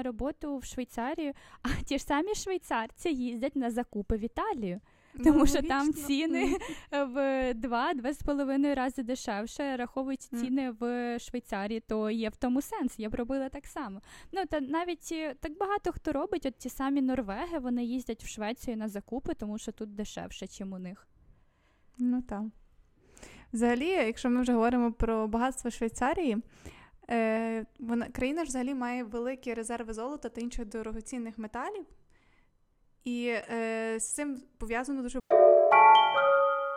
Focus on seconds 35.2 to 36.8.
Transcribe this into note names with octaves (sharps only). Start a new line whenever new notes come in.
F#4 G#4 A4 D5 E5 F5
G#5 A5 C#6 F6 B6 D7
G7
C#5 D#6 F6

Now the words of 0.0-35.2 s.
роботу в Швейцарію, а ті ж самі швейцарці їздять на закупи в Італію. Тому ну, що там ціни в два-два з половиною рази дешевше раховують ціни в Швейцарії, то є в тому сенс. Я б робила так само. Ну та навіть е, так багато хто робить, от ті самі Норвеги, вони їздять в Швецію на закупи, тому що тут дешевше, ніж у них. Ну так. Взагалі, якщо ми вже говоримо про багатство Швейцарії, е, вона країна ж взагалі має великі резерви золота та інших дорогоцінних металів. І е, з цим пов'язано дуже